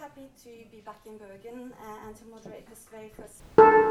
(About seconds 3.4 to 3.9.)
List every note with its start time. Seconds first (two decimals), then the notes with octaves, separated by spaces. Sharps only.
3.58 A4